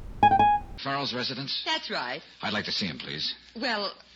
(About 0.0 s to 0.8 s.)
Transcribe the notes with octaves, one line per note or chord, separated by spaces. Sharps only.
G#5
G5
G#5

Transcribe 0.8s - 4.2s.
Farrell's residence? that's right. I'd like to see him, please. Well,